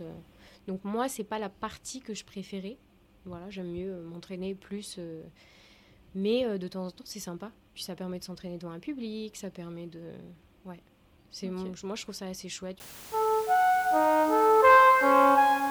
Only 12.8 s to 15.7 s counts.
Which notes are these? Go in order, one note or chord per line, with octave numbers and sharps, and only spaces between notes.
A4
F#5
D#4
A4
C5
C#4
G#5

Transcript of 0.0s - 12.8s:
Euh. Donc, moi, c'est pas la partie que je préférais. Voilà, j'aime mieux m'entraîner plus. Euh, mais euh, de temps en temps, c'est sympa. Puis ça permet de s'entraîner devant un public, ça permet de. Ouais. C'est moi, je trouve ça assez chouette.